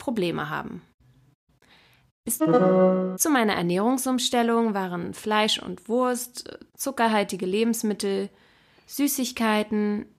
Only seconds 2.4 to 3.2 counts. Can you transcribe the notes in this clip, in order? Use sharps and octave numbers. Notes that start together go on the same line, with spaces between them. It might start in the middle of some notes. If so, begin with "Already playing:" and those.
D#4
E3
B3
F#3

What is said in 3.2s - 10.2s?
zu meiner Ernährungsumstellung waren Fleisch und Wurst, zuckerhaltige Lebensmittel, Süßigkeiten,